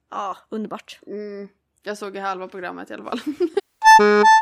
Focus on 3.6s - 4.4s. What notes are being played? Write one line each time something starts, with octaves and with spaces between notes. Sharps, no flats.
A5
G#3
A5